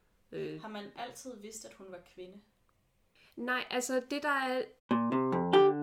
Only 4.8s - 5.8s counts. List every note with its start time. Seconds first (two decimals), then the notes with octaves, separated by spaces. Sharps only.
4.91 A#2
5.12 C3
5.32 F2
5.53 D3 G4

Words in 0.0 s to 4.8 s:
Øh, Har man altid vidst, at hun var kvinde? Nej, altså det der er,